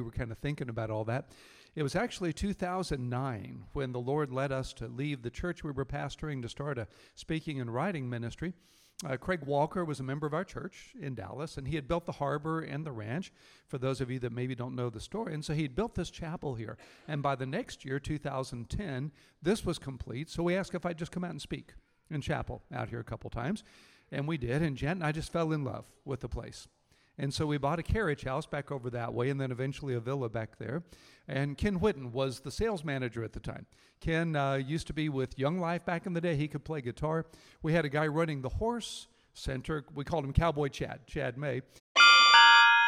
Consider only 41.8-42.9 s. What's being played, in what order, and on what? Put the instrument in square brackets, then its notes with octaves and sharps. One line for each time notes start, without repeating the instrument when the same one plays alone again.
[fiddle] D6 [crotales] F6 D#7 F#7 [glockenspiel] C7
[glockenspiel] A#5 [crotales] F#6 G#6 F#7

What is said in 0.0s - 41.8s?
were kind of thinking about all that. It was actually 2009 when the Lord led us to leave the church we were pastoring to start a speaking and writing ministry. Uh, Craig Walker was a member of our church in Dallas, and he had built the harbor and the ranch, for those of you that maybe don't know the story. And so he had built this chapel here. And by the next year, 2010, this was complete. So we asked if I'd just come out and speak in chapel out here a couple times. And we did. And Jen and I just fell in love with the place. And so we bought a carriage house back over that way and then eventually a villa back there. And Ken Whitten was the sales manager at the time. Ken uh, used to be with Young Life back in the day. He could play guitar. We had a guy running the horse center. We called him Cowboy Chad, Chad May,